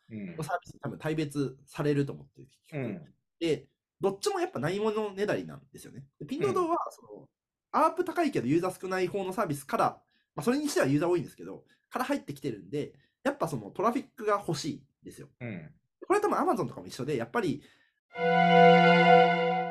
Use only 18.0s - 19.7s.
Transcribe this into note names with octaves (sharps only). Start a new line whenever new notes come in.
F3 B4 F5 F#5